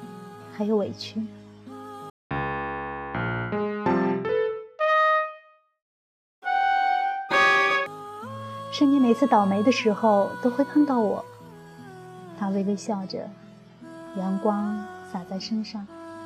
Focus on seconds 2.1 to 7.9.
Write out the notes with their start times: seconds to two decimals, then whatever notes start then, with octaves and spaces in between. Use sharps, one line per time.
2.31 C#2
3.14 A#1
3.52 G#3
3.86 C3 F3 G3 A5
4.25 A4 B4
4.80 D#5
6.46 F#5 G5
7.31 G4 C#5 D#6